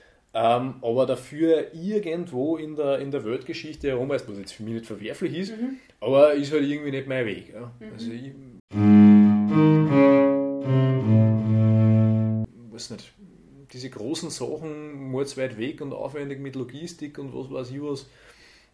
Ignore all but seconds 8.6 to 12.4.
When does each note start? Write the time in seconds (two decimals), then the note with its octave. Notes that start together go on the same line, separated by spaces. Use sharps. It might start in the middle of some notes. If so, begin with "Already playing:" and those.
8.73 G#2
9.49 D#3
9.87 C#3
10.63 C3
11.01 A2
11.39 A2